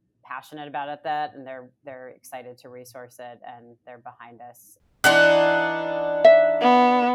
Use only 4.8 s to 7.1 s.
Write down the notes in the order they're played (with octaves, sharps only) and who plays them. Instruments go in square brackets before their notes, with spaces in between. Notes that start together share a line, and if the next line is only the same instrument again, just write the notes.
[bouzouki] E3 D4 D#4 [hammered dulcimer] F#5 C6
[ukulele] E5
[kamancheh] B3